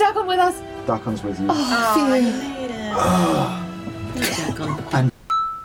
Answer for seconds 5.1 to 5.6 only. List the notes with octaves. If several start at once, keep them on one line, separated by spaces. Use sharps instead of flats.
E6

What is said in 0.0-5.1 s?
Dak'kon with us? Dak'kon's with you. Oh, I made it. And